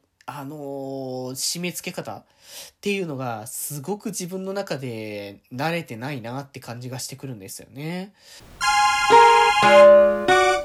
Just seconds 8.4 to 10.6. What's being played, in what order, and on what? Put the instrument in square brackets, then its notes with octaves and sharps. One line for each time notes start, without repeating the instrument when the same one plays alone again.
[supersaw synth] G#5 C6 F6
[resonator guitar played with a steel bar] G#4 A#4
[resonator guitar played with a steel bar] G#3 [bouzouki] F4 D5
[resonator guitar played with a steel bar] F#4 [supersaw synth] F#5 D6